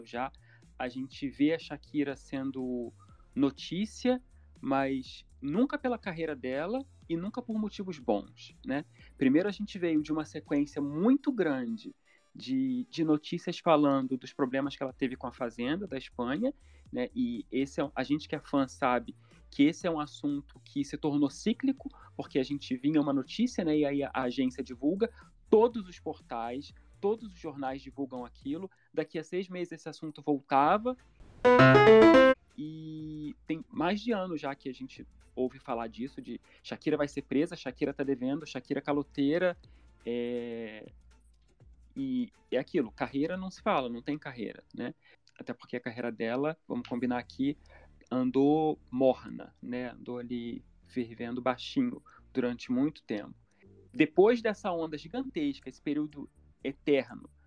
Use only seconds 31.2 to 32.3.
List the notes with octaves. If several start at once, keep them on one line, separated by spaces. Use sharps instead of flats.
B3
C3
G#4
A3
E4
C4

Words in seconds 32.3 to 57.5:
e tem mais de ano já que a gente ouve falar disso, de Shakira vai ser presa, Shakira tá devendo, Shakira caloteira, é... e é aquilo, carreira não se fala, não tem carreira, né? Até porque a carreira dela, vamos combinar aqui, andou morna, né? Andou ali fervendo baixinho durante muito tempo. Depois dessa onda gigantesca, esse período eterno,